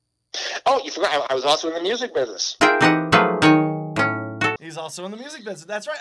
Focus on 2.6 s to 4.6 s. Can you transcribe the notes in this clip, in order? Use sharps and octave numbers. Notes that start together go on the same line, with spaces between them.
F4 G#4 A#4 D#5 E5 G5
E3 C4 D#4 G4 D#5 F#5
F3 F#3 A3 A#3 G#4 B4
D#3 C#5 D#5 G#5
A2 C#4
F#4 A4